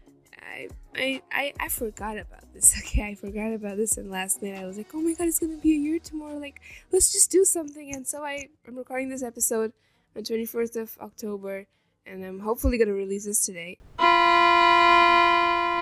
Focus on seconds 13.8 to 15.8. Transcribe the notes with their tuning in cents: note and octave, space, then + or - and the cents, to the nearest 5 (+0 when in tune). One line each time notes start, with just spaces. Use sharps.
F4 -20 B5 -5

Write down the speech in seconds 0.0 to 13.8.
I, I, I, I forgot about this. Okay, I forgot about this, and last night I was like, oh my god, it's gonna be a year tomorrow. Like, let's just do something. And so I, I'm recording this episode on 21st of October, and I'm hopefully gonna release this today.